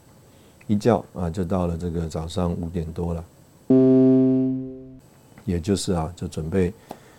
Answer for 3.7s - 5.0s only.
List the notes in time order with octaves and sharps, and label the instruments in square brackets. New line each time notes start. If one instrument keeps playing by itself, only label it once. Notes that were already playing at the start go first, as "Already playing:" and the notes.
Already playing: [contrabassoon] C3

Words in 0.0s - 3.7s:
一觉啊，就到了这个早上五点多了，